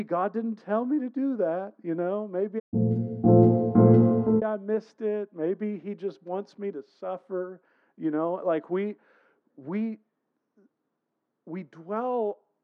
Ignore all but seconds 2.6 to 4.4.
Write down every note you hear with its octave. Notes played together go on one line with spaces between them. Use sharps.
A#2 F3 A3
A#2 F3 A3
A#2 F3 A3
A3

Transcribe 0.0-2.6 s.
god didn't tell me to do that you know? Maybe